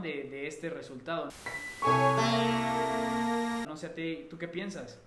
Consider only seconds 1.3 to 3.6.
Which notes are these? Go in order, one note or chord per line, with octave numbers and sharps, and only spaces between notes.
B6
C2 A4 C#5 G#5 C#6
A3 A#3 A#6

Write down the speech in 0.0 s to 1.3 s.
De, de, este resultado.